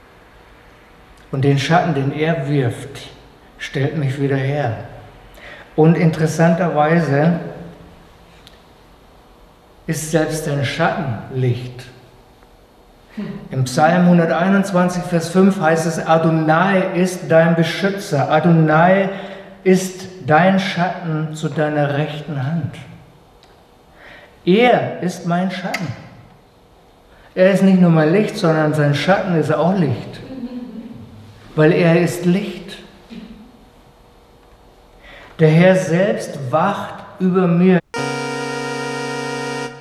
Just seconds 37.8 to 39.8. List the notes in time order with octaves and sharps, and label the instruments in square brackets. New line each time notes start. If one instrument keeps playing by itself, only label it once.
[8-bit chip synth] C#3 B3 A#4